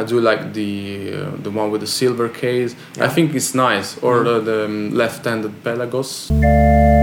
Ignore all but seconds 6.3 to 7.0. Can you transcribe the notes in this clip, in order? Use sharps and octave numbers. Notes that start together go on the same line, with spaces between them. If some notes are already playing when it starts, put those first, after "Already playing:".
Already playing: D2 D3 A3
D5 F5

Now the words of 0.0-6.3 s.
I do like the uh, the one with the silver case. I Yeah. Hmm. think it's nice, or the, the um, left-handed Pelagos.